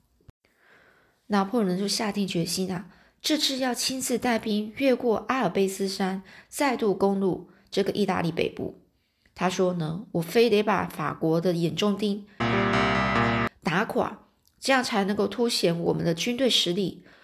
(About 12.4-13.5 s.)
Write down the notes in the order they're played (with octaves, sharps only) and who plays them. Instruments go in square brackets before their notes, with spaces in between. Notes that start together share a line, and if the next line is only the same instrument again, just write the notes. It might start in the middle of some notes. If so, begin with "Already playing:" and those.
Already playing: [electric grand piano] C2 A#2
G3
C2
C2
A#2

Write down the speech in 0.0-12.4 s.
拿破仑就下定决心啊，这次要亲自带兵越过阿尔卑斯山，再度攻入这个意大利北部。他说呢，我非得把法国的眼中钉